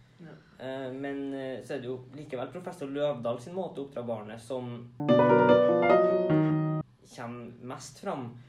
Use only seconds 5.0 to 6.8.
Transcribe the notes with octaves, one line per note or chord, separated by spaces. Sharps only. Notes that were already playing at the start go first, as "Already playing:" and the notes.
Already playing: D3
B2 D5
B4
F#3 A#4
A#4
B3 D5
F3
F5
F#3 D#5
F#3
D#3
D#3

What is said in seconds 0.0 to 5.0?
Ja. Eh, Men så er det jo likevel professor Løvdahl sin måte å oppdra barnet som